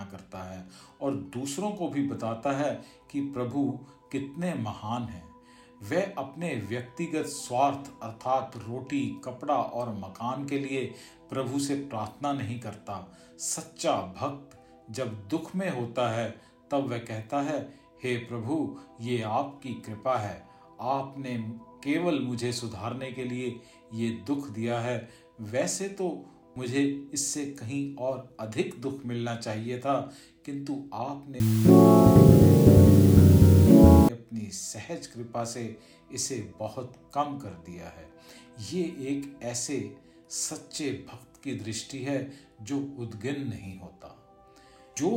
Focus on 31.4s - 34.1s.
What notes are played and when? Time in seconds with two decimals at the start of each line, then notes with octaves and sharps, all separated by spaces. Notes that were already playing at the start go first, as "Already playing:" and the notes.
Already playing: A2
31.65 F3 A3 C#4 F#4
32.06 A2
32.15 G#2 C3 D#3 G3
32.28 G2
32.41 G2
32.66 G2 G#3 B3 D4 F#4
32.76 F#2
32.86 G2
33.16 F#2 D#3 G3 C4 D#4
33.41 F#2
33.66 F#3 A3 C#4 E4
33.83 E2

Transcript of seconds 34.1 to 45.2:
अपनी सहज कृपा से इसे बहुत कम कर दिया है। ये एक ऐसे सच्चे भक्त की दृष्टि है जो उद्गिन नहीं होता। जो